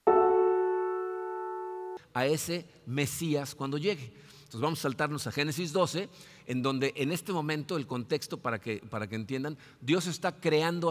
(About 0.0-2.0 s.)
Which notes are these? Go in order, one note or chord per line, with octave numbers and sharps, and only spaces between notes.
F#4 A4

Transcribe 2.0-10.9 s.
a ese Mesías cuando llegue. Entonces vamos a saltarnos a Génesis 12, en donde en este momento el contexto para que, para que entiendan, Dios está creando